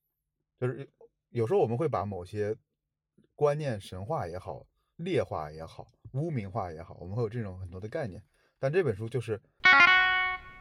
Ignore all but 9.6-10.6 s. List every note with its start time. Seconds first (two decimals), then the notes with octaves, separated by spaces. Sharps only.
9.65 F#4
9.73 C#4
9.80 F4
9.87 F#4